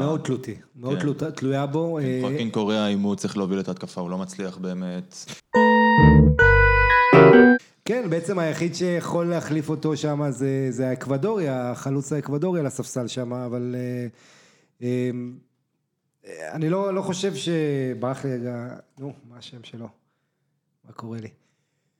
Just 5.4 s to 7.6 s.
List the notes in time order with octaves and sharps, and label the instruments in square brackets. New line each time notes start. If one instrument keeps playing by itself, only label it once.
[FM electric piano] A3 B4 [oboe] A#5
[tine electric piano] D2 D3 D#3
[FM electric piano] G1 A#4 [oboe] B4 [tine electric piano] F#6
[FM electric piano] B5 G#6 A#6
[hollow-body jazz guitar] C#3 E3 E4 [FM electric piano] F#4 C#5 [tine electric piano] G4 A#4
[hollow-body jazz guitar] B3 [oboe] G5